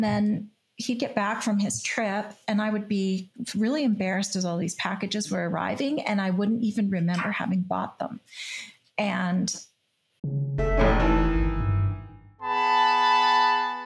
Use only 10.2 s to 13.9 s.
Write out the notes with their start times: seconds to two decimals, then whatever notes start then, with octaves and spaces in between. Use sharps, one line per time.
10.24 C#3
10.58 F1 A3 E5
10.77 A1 A2 C#4
10.99 D#3 E3 A5
11.36 G1
11.60 G2
12.40 B3 G#4 A5 B5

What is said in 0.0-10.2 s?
then he'd get back from his trip and I would be really embarrassed as all these packages were arriving and I wouldn't even remember having bought them. And